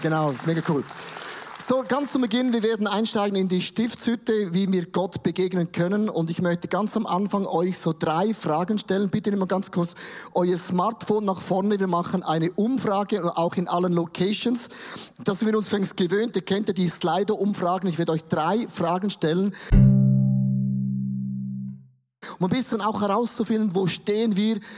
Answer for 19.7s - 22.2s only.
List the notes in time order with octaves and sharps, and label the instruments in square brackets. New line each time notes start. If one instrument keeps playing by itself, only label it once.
[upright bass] C3 G3